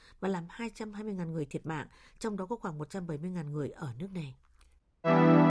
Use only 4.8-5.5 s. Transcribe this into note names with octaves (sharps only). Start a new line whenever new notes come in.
E3 G3 B3 D4 E5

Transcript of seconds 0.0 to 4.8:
và làm 220.000 người thiệt mạng, trong đó có khoảng 170.000 người ở nước này.